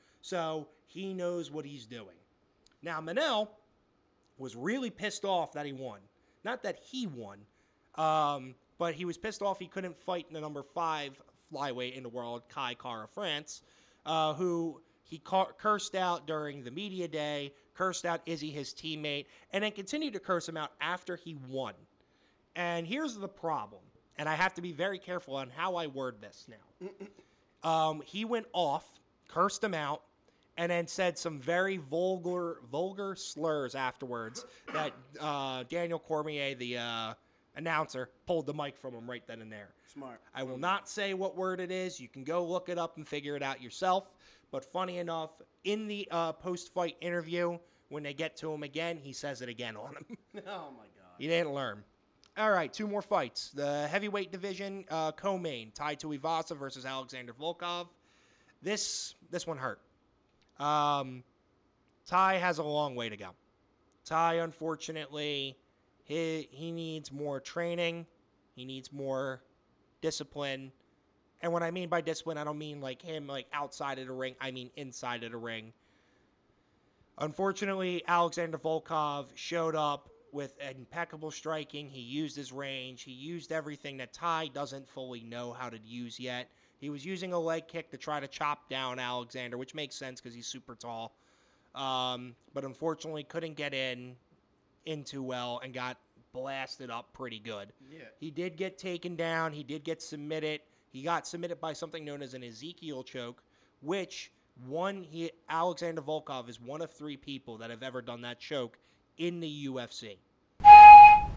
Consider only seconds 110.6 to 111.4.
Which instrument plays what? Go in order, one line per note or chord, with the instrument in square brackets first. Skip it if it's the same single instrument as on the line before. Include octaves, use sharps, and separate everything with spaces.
[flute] G#5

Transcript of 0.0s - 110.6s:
So he knows what he's doing. Now, Manel was really pissed off that he won. Not that he won, um, but he was pissed off he couldn't fight the number five flyweight in the world, Kai Kara France, uh, who he ca- cursed out during the media day, cursed out Izzy, his teammate, and then continued to curse him out after he won. And here's the problem, and I have to be very careful on how I word this now. Um, he went off, cursed him out, and then said some very vulgar, vulgar slurs afterwards. That uh, Daniel Cormier, the uh, announcer, pulled the mic from him right then and there. Smart. I will not say what word it is. You can go look it up and figure it out yourself. But funny enough, in the uh, post-fight interview, when they get to him again, he says it again on him. Oh my god. He didn't learn. All right, two more fights. The heavyweight division, uh, co-main, Tai Tuivasa versus Alexander Volkov. This this one hurt. Um, Tai has a long way to go. Tai, unfortunately, he he needs more training. He needs more discipline. And what I mean by discipline, I don't mean like him like outside of the ring. I mean inside of the ring. Unfortunately, Alexander Volkov showed up with impeccable striking. He used his range. He used everything that Tai doesn't fully know how to use yet. He was using a leg kick to try to chop down Alexander, which makes sense because he's super tall. Um, but unfortunately, couldn't get in in too well and got blasted up pretty good. Yeah. He did get taken down. He did get submitted. He got submitted by something known as an Ezekiel choke, which one he Alexander Volkov is one of three people that have ever done that choke in the UFC.